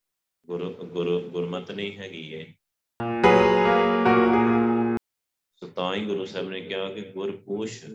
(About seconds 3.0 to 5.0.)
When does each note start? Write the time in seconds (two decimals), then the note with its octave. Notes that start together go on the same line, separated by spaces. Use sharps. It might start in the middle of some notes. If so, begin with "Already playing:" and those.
Already playing: A#2
3.23 F#3 G#4 B4
3.65 A#3
4.05 A#2 F#4 A#4
4.33 G#4
4.46 A#2